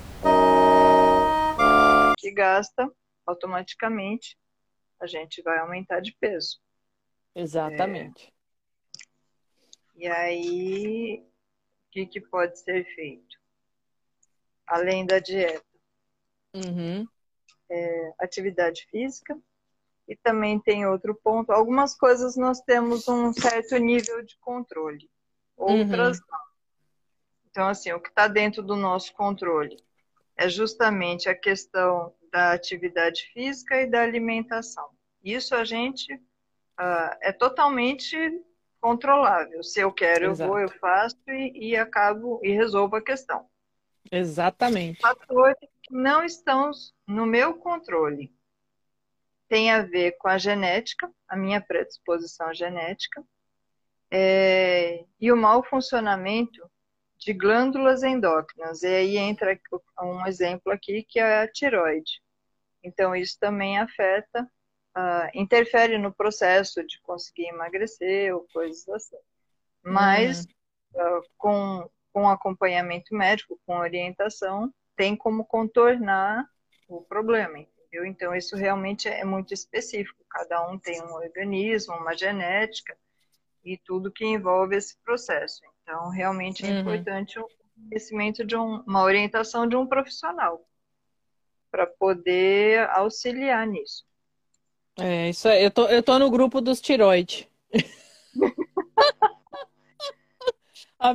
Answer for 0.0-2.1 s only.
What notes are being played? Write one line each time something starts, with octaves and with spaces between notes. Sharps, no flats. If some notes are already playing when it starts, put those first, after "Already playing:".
F#2 D#4 D#5
D2 F5 D6